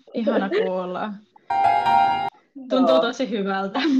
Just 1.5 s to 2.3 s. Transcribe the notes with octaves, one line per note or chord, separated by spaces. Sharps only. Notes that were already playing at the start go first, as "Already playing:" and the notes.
Already playing: F5 G5 A#5
F5 G#5
G5 A#5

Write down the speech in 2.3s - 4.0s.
Tuntuu tosi hyvältä.